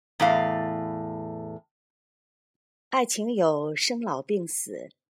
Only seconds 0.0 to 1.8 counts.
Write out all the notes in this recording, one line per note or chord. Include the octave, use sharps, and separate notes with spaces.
E2 A2 F5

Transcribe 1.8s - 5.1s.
爱情有生老病死，